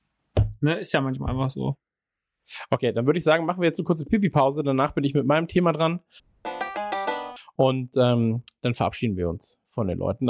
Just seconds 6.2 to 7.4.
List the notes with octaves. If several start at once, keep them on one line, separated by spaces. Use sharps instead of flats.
F3 B3 D4
G4 G5
G#3 G#4
G3 G4
D#3 G3 B3 D4 B4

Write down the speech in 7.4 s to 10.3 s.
und ähm, dann verabschieden wir uns von den Leuten.